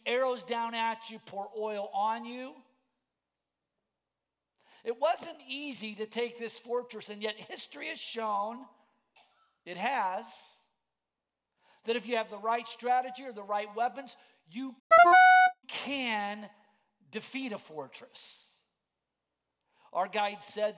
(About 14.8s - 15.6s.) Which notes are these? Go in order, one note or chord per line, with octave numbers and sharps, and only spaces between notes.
E5
F5
F4
F#5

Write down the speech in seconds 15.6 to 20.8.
can defeat a fortress. Our guide said